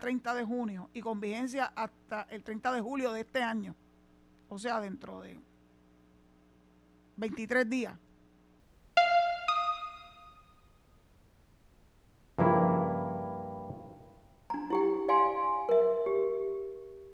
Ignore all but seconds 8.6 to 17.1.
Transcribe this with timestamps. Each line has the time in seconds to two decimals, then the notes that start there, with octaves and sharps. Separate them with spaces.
8.97 F5
9.48 D#6
12.39 G2 C#3 F3 A#3 E4
14.50 D4 A#5
14.70 E4 G4 G5
15.09 D5 F5 G5 G#5 C6
15.69 A#4 E5
16.06 G4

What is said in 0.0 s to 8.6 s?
30 de junio y con vigencia hasta el 30 de julio de este año, o sea, dentro de 23 días,